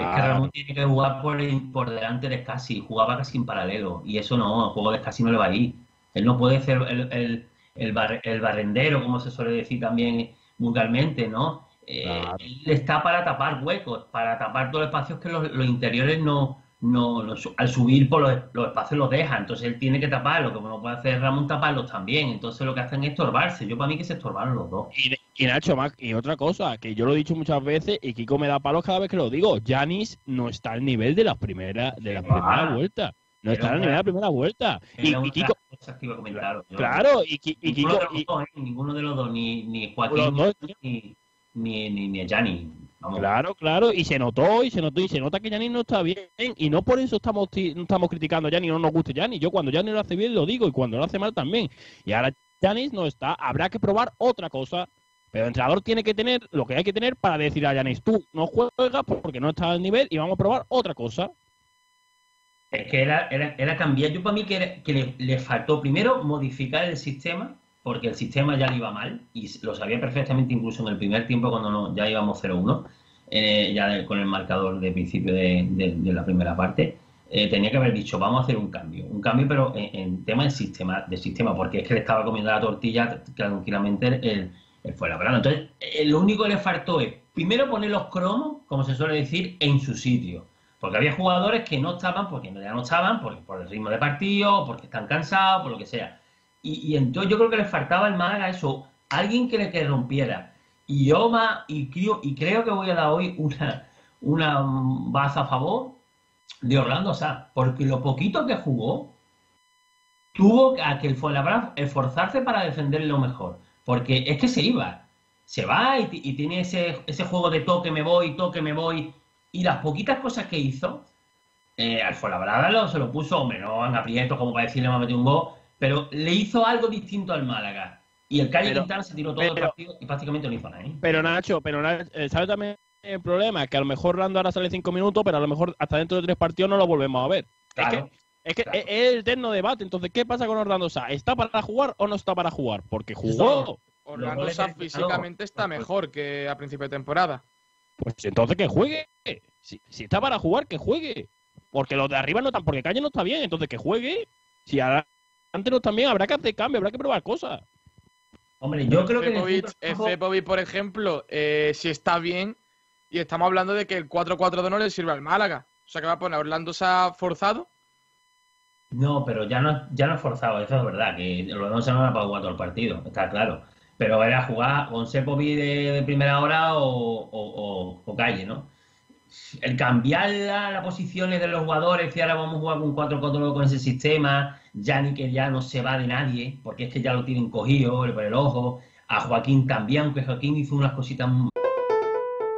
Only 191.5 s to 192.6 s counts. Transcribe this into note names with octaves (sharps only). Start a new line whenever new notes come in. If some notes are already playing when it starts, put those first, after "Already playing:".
B4
C5
B4
A4
A4
B4
A4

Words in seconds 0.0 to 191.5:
Ramón tiene que jugar por, por delante de Scassi, jugaba casi en paralelo, y eso no, el juego de Scassi no le va a ir. Él no puede ser el, el, el, bar- el barrendero, como se suele decir también vulgarmente, ¿no? Eh, Claro. Él está para tapar huecos, para tapar todos los espacios que los, los interiores no, no, no al subir por los, los espacios los deja, entonces él tiene que taparlo, como no puede hacer Ramón taparlos también, entonces lo que hacen es estorbarse, yo para mí que se estorbaron los dos. Y, y Nacho, y otra cosa, que yo lo he dicho muchas veces y Kiko me da palos cada vez que lo digo, Janis no está al nivel de las primeras de la Ah. primera vuelta. No está al nivel de la primera vuelta. Y, y las Kiko, claro, y, Ki- y Ninguno, Kiko, de los dos, ¿eh? ninguno de los dos, ni, ni Joaquín dos. ni, ni, ni, ni Gianni. Vamos. claro, claro, y se notó, y se notó, y se nota que Janis no está bien, y no por eso estamos, no estamos criticando a Janis, no nos guste Janis. Yo cuando Janis lo hace bien lo digo, y cuando lo hace mal también. Y ahora Janis no está, habrá que probar otra cosa. Pero el entrenador tiene que tener lo que hay que tener para decir a Janis, tú no juegas porque no estás al nivel y vamos a probar otra cosa. Es que era, era, era cambiar. Yo para mí que, era- que le, le faltó primero modificar el sistema, porque el sistema ya le iba mal, y lo sabía perfectamente incluso en el primer tiempo cuando no, ya íbamos 0-1, eh, ya con el marcador de principio de, la primera parte. eh, tenía que haber dicho, vamos a hacer un cambio. Un cambio, pero en, tema de sistema, de sistema, porque es que le estaba comiendo la tortilla tranquilamente el, el fuera Entonces, eh, lo único que le faltó es, primero poner los cromos, como se suele decir, en su sitio. Porque había jugadores que no estaban, porque ya no estaban, por, por el ritmo de partido, porque están cansados, por lo que sea. Y, entonces yo creo que les faltaba al Málaga eso, alguien que le rompiera. Y yo más, y creo, y creo que voy a dar hoy una, una baza a favor de Orlando Sá, porque lo poquito que jugó, tuvo a que el Fuenlabrada esforzarse para defender lo mejor. Porque es que se iba. Se va y, ti- y tiene ese, ese juego de toque me voy, toque me voy. Y las poquitas cosas que hizo, eh, al Fuenlabrada se lo puso, hombre, no en aprietos como para decirle me ha metido un gol, pero le hizo algo distinto al Málaga. Y el Calle Pero- Quintana se tiró todo el pero- partido y prácticamente no hizo nada. ¿eh? Pero Nacho, pero Nacho, eh, ¿sabes también el problema? Que a lo mejor Rando ahora sale cinco minutos, pero a lo mejor hasta dentro de tres partidos no lo volvemos a ver. Claro. Es que, es, que Claro. es- el eterno debate. Entonces, ¿qué pasa con Orlando Sá? ¿Está para jugar o no está para jugar? Porque jugó. Orlando Sá físicamente está mejor que a principio de temporada. Pues entonces que juegue. Si, si está para jugar, que juegue. Porque los de arriba no están, porque Calle no está bien, entonces que juegue. Si adelante no están bien, habrá que hacer cambio, habrá que probar cosas. Hombre, yo creo que el campo- Cepovic, por ejemplo, eh, si está bien, y estamos hablando de que el 4-4-2 no le sirve al Málaga. O sea, que va a poner a Orlando Sá forzado. No, pero ya no, ya no es forzado, eso es verdad, que los dos se no era para jugar todo el partido, está claro. Pero era jugar con Sepovi de, de primera hora o, o, o- o calle, ¿no? El cambiar la- las posiciones de los jugadores, que ahora vamos a jugar con 4-4 con ese sistema, ya ni que ya no se va de nadie, porque es que ya lo tienen cogido por el ojo. A Joaquín también, aunque Joaquín hizo unas cositas